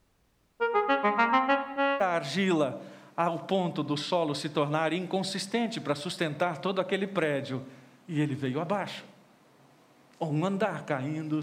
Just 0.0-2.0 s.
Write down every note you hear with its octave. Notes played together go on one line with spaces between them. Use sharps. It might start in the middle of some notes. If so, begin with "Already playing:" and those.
A#4
G#4
C#4
G#3
A#3
C4
C#4
C#4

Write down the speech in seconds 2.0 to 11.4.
a argila ao ponto do solo se tornar inconsistente para sustentar todo aquele prédio, e ele veio abaixo. Um andar caindo